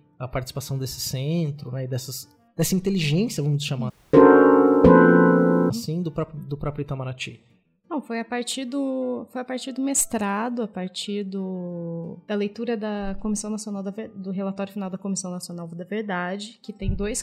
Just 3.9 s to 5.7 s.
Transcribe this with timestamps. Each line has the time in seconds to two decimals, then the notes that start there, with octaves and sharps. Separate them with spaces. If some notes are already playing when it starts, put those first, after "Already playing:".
4.13 C#4 D4 F#4 A4 A#4 C5
4.84 F3 A#3 C4 A4 B4 C5